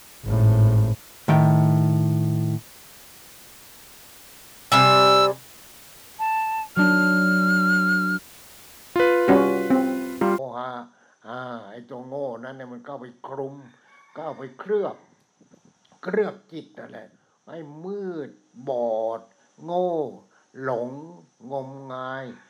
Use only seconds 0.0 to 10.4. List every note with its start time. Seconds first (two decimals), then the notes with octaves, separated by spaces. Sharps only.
0.24 G#1 A2
1.28 A2 D#3 G5
4.72 C3 G3 G#5 E6
6.19 A5
6.76 F#3 D4 F6
8.96 F4 B4
9.28 G3 C#4 F#4
9.70 C4
10.21 G3 F4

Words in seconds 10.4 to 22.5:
หะอ่าไอ้ตัวโง่นั้นเนี่ยมันก็ไปคลุมก็ไปเคลือบเคลือบจิตนั่นแหละให้มืดบอดโง่หลงงมงาย